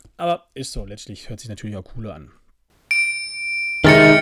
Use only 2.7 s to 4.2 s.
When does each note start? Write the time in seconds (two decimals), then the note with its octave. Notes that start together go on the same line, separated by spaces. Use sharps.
2.91 D7
3.85 C3 D#3 G#3 D#4 F6 A6 C#7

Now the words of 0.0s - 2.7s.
Aber ist so, letztlich hört sich natürlich auch cooler an.